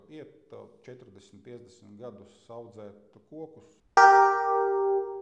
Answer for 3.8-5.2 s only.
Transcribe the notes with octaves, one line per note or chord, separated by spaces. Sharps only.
G4 A#4